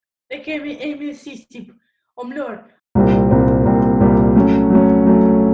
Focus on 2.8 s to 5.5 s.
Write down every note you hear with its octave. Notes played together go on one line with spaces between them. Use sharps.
C2 A#2 G3 C4
C2 A#2 G3 C4
C2 A#2 G3 C4
C2 A#2 G3 C4
F#3 A3 C#4
F#3 A3 C#4
F#3 A3 C#4